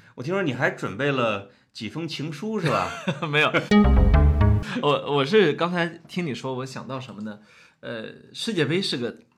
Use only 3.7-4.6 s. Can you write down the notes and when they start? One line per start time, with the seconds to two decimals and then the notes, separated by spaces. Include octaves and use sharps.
3.71 G#3
3.84 C2
3.97 F#1
4.14 D2
4.41 G#2